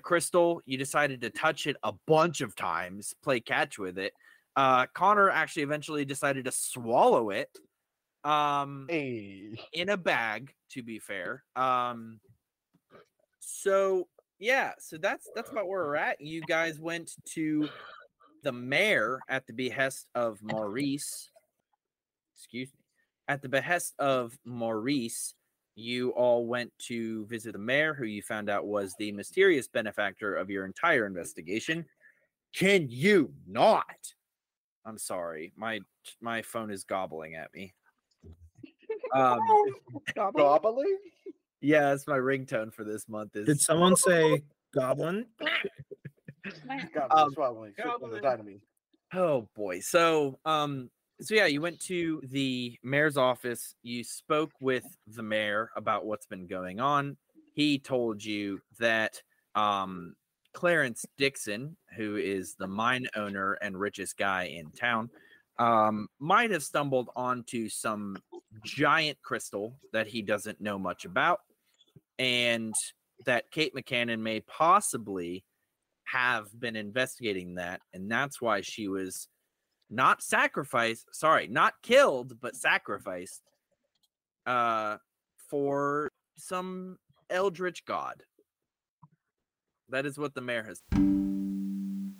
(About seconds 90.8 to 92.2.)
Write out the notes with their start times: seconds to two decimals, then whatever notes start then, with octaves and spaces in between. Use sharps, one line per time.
90.92 G3 D4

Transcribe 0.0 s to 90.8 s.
crystal. You decided to touch it a bunch of times, play catch with it. Uh, Connor actually eventually decided to swallow it um, Hey. in a bag. To be fair, um, so yeah, so that's that's about where we're at. You guys went to the mayor at the behest of Maurice. Excuse me. At the behest of Maurice, you all went to visit the mayor, who you found out was the mysterious benefactor of your entire investigation. Can you not? I'm sorry, my my phone is gobbling at me. Um, Gobbling? Yeah, that's my ringtone for this month. Is Did someone say goblin? Gobbling, Um, swallowing, swallowing the Oh boy. So um so yeah, you went to the mayor's office, you spoke with the mayor about what's been going on. He told you that um Clarence Dixon, who is the mine owner and richest guy in town, um might have stumbled onto some giant crystal that he doesn't know much about and that Kate McCannon may possibly have been investigating that and that's why she was not sacrificed sorry not killed but sacrificed uh for some eldritch god. That is what the mayor has